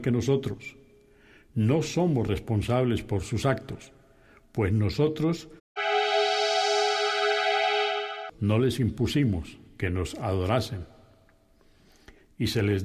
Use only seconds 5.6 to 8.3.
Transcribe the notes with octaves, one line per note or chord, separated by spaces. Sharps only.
G#4 E5 F#5 G5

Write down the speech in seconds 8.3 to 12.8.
no les impusimos que nos adorasen. Y se les